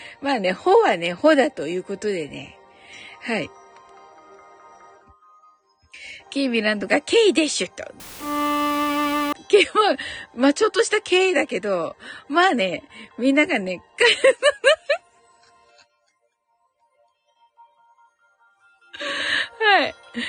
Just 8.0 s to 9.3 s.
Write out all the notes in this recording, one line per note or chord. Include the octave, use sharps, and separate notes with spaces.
D4